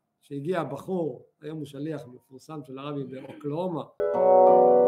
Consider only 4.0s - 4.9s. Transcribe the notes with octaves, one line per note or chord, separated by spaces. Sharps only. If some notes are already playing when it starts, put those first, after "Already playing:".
Already playing: G#4 B4 D5 E5
B2 F#3
F#2 E3 D5